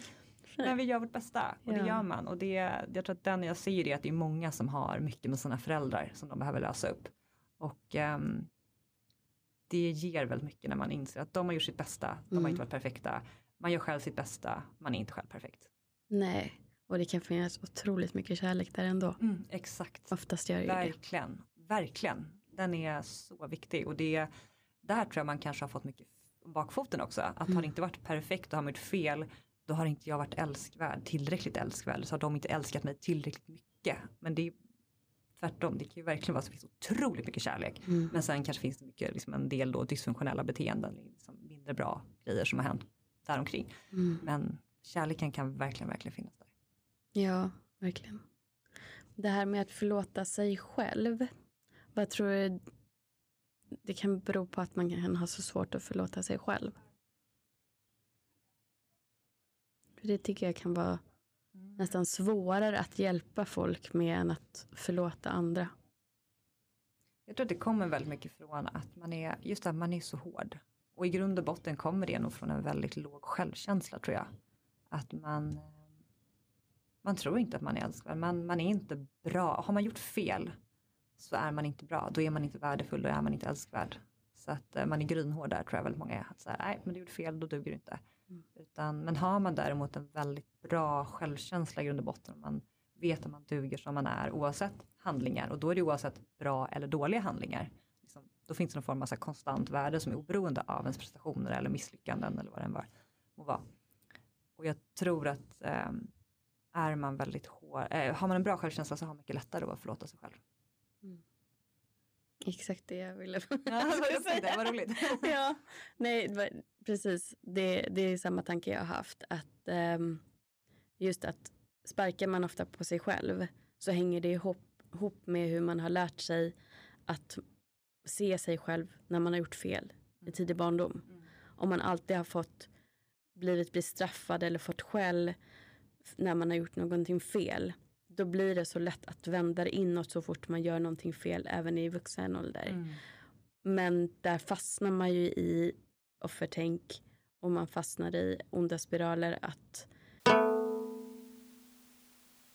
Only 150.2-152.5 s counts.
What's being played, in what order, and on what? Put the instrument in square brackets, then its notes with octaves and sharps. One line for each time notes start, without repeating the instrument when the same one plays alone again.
[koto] A3 B3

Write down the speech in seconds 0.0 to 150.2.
Men vi gör vårt bästa och det ja. gör man. Och det, jag tror att den jag ser det är att det är många som har mycket med sina föräldrar som de behöver lösa upp. Och um, det ger väldigt mycket när man inser att de har gjort sitt bästa, de har inte mm. varit perfekta man gör själv sitt bästa, man är inte själv perfekt. Nej, och det kan finnas otroligt mycket kärlek där ändå. Mm, exakt. Oftast gör det Verkligen, verkligen. Den är så viktig och det där tror jag man kanske har fått mycket bakfoten också. Att mm. har det inte varit perfekt och har man gjort fel då har inte jag varit älskvärd, tillräckligt älskvärd. Så har de inte älskat mig tillräckligt mycket. Men det är tvärtom, det kan ju verkligen vara så det finns otroligt mycket kärlek. Mm. Men sen kanske finns det mycket, liksom en del då dysfunktionella beteenden, liksom mindre bra grejer som har hänt däromkring. Mm. Men kärleken kan verkligen, verkligen finnas där. Ja, verkligen. Det här med att förlåta sig själv. Vad tror du det kan bero på att man kan ha så svårt att förlåta sig själv? Det tycker jag kan vara mm. nästan svårare att hjälpa folk med än att förlåta andra. Jag tror att det kommer väldigt mycket från att man är, just att man är så hård. Och i grund och botten kommer det nog från en väldigt låg självkänsla tror jag. Att man, man tror inte att man är älskvärd, man, man är inte bra. Har man gjort fel så är man inte bra, då är man inte värdefull, då är man inte älskvärd. Så att eh, man är grynhård där tror jag väldigt många är. Att säga, nej men du gjorde fel, då duger du inte. Mm. Utan, men har man däremot en väldigt bra självkänsla i grund och botten, man vet att man duger som man är oavsett handlingar och då är det oavsett bra eller dåliga handlingar liksom, då finns det någon form av så konstant värde som är oberoende av ens prestationer eller misslyckanden eller vad det än var, må vara. Och jag tror att eh, är man väldigt hård, eh, har man en bra självkänsla så har man mycket lättare att förlåta sig själv. Mm. Exakt det jag ville ja, jag säga. Vad roligt. ja, nej, precis. Det, det är samma tanke jag har haft. Att um, just att sparkar man ofta på sig själv så hänger det ihop, ihop med hur man har lärt sig att se sig själv när man har gjort fel i tidig barndom. Mm. Om man alltid har fått blivit bestraffad eller fått skäll när man har gjort någonting fel. Då blir det så lätt att vända det inåt så fort man gör någonting fel även i vuxen ålder. Mm. Men där fastnar man ju i offertänk och man fastnar i onda spiraler att